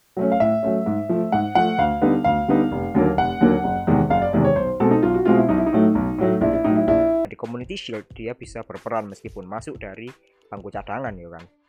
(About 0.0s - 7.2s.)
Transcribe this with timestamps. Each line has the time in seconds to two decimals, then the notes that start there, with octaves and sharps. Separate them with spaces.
0.17 F#3 A3 C#4
0.32 F5
0.40 A2 E5
0.63 F#3 A3 C#4
0.86 G#2
1.09 F3 A3
1.32 G#2 F#5
1.55 F3 A3 F#5
1.78 D2 F5
2.02 D3 G3 B3 D#4
2.24 D2 F5
2.48 D3 G3 B3 D#4
2.71 F1
2.95 D#2 D3 F#3 A#3
3.17 F1 F#5
3.41 D#2 D3 F#3 A#3
3.64 F#1
3.87 E2 C3 D#3 G#3
4.10 F#1 F5
4.22 D5
4.33 E2 C3 D#3 G#3 D5
4.44 C#5
4.56 B1 C5
4.80 B2 G#3 C4 A4
4.91 D#4
5.03 B1 F4
5.14 F#4
5.25 B2 G#3 C4 F4
5.37 E4
5.49 B1 D#4
5.58 E4
5.66 D#4
5.73 A2 F#3 A3
5.95 B1
6.18 A2 F#3 A3
6.41 A#1 E4
6.53 E4
6.64 A2 F#3 D#4
6.76 E4
6.87 A#1 E4